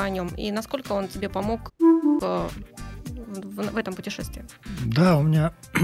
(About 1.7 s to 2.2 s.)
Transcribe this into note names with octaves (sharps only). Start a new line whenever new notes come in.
E4
D4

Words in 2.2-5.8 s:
э, в этом путешествии. Да, у меня